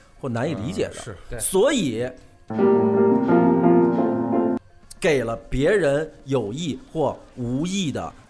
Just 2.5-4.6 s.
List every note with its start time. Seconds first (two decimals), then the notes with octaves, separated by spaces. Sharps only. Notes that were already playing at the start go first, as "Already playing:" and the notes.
Already playing: A2
2.59 G3 A#3
2.76 A2
2.94 G3 A#3
3.11 C3
3.28 F3 A#3 F4
3.46 C3
3.63 F3 A#3 F4
3.80 A#2
3.97 A3 C4 F4
4.15 A#2
4.32 A3 C4 F4